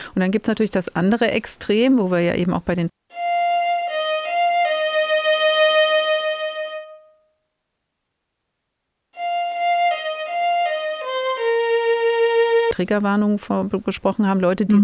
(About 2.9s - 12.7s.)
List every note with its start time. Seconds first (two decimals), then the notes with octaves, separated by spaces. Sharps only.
3.14 F5
3.90 D#5
4.27 F5
4.65 D#5
9.16 F5
9.54 F5
9.91 D#5
10.28 F5
10.65 D#5
11.03 C5
11.41 A#4